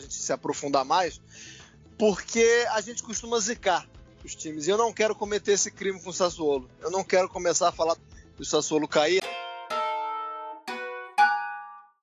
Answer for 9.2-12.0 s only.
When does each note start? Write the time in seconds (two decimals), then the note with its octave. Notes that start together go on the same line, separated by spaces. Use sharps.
9.22 F4 A#4 C5
9.70 D#4 A4 A#4 F5
10.68 F#4 B4
11.18 G#5 A#5 D6 F#6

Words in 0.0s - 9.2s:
gente se aprofundar mais, porque a gente costuma zicar os times. E eu não quero cometer esse crime com o Sassuolo. Eu não quero começar a falar do Sassuolo cair,